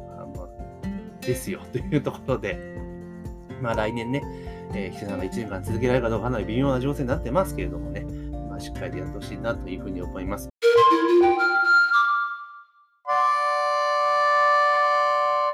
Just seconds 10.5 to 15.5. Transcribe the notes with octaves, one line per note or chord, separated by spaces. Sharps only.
A#4
C6
E4
F4
G5
F6
F6
D6
D5 F#5 C6